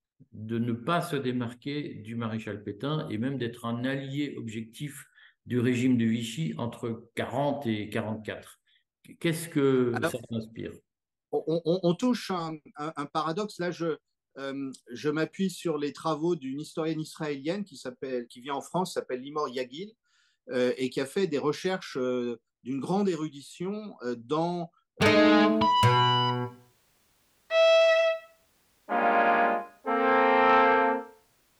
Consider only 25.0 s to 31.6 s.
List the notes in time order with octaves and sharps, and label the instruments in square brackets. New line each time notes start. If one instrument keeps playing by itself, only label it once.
[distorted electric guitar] G#3 [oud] A3 D#4
[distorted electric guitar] B5
[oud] B2
[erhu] E5
[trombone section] G3 G#3 A#3 C#4 D4 F4
A#3 C4 A4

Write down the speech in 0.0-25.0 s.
de ne pas se démarquer du maréchal Pétain et même d'être un allié objectif du régime de Vichy entre 40 et 44. Qu'est-ce que ça t'inspire? on, touche un, un, paradoxe. Là, je, euh, je m'appuie sur les travaux d'une historienne israélienne qui, qui vient en France, s'appelle Limor Yagil, euh, et qui a fait des recherches euh, d'une grande érudition dans